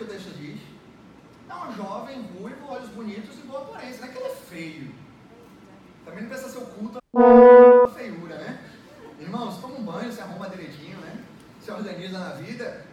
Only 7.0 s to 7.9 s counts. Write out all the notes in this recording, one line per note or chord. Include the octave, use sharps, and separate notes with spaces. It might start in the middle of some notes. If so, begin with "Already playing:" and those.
A#3 B3